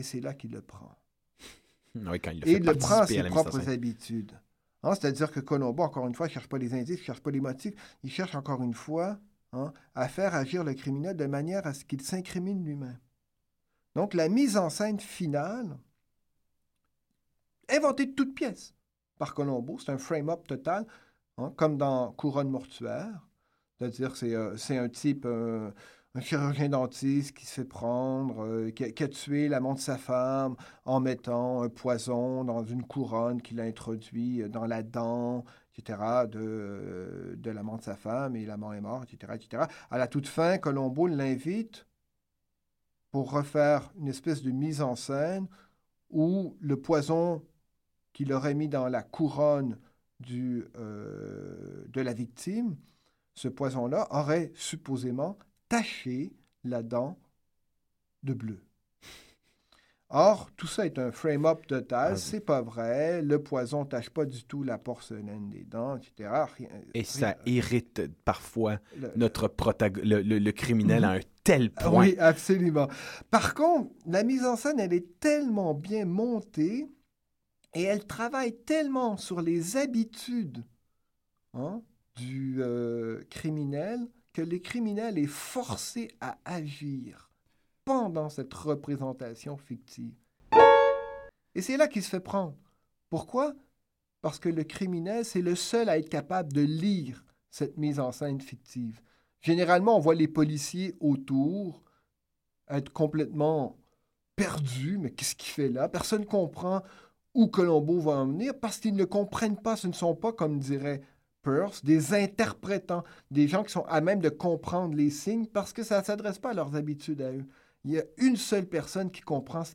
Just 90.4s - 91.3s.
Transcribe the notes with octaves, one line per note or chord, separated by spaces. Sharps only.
A#4 C#5 A5